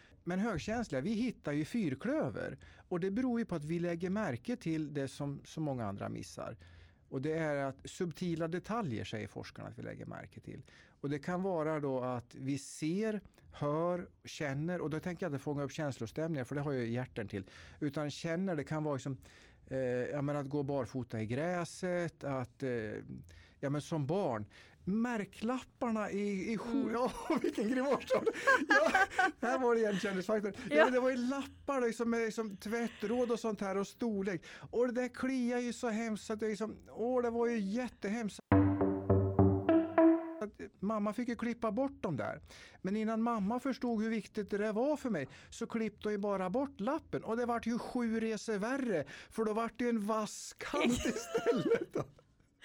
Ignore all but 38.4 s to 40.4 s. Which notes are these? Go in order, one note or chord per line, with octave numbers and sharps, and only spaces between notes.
G2
G2
G2
G2
E4
E4